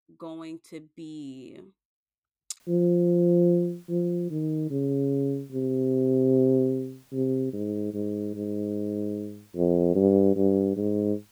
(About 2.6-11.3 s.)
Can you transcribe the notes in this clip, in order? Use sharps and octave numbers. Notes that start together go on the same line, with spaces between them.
F3
F3
D#3
C#3
C3
C3
G#2
G#2
G#2
F2
G2
G2
G#2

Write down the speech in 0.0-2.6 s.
going to be